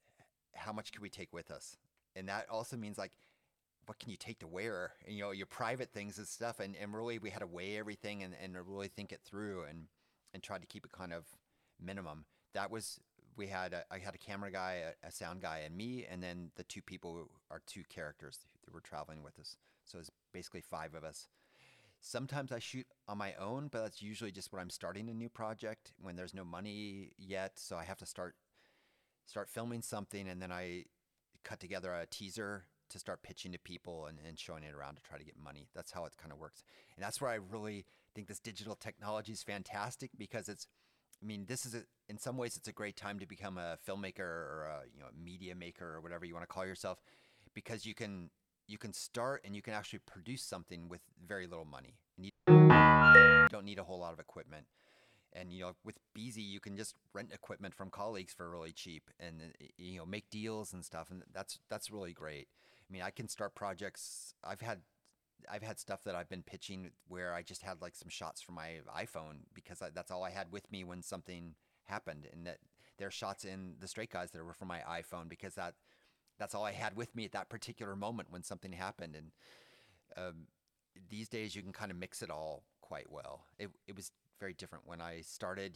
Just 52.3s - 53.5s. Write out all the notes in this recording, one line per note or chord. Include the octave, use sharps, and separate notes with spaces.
D#3 F#3
D#2 B5
F6
B4 A#6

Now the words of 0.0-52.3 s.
how much could we take with us. And that also means like what can you take to wear and, you know your private things and stuff and, and really we had to weigh everything and, and really think it through and and try to keep it kind of minimum. That was we had a, I had a camera guy a, a sound guy and me and then the two people are two characters that were traveling with us so it's basically five of us Sometimes I shoot on my own, but that's usually just when I'm starting a new project when there's no money yet, so I have to start start filming something and then I cut together a teaser to start pitching to people and, and showing it around to try to get money. That's how it kind of works. And that's where I really think this digital technology is fantastic because it's I mean, this is a, in some ways it's a great time to become a filmmaker or a you know a media maker or whatever you want to call yourself because you can you can start and you can actually produce something with very little money and you